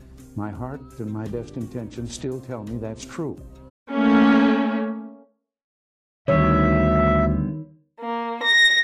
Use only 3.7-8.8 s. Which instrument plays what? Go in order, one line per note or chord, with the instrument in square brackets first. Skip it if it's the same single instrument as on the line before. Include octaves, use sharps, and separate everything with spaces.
[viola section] A3 A#3 C#4
[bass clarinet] D2 [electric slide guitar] D3 G3 B3 [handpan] D#3 C#5 [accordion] E5
[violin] A#3
A#6